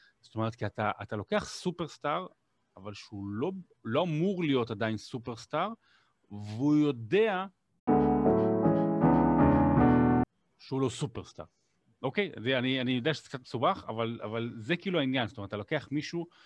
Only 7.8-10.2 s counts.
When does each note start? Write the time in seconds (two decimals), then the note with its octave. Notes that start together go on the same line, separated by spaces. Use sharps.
7.87 D2 D3 G#3 B3
8.25 A2 F#3 A3 E4
8.63 E3 G#3 C#4 G#4
9.01 C#2 C#3 E3 B3 D4
9.38 E2 C#3 G#3 D4
9.76 E2 B2 A3 D4 F#4